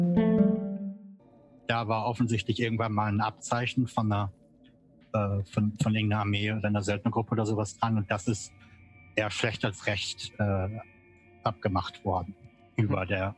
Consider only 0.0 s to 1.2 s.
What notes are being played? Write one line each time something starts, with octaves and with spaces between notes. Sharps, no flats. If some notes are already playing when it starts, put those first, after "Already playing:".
Already playing: F3
A3
G3